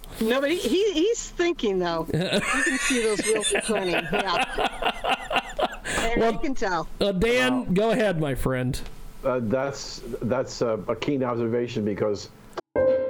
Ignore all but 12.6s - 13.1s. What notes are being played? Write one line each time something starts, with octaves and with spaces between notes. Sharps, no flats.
C5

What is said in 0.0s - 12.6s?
No, but he, he he's thinking though. you can see those wheels turning. Yeah. And you can tell. Uh, Dan, go ahead, my friend. Uh, that's that's uh, a keen observation because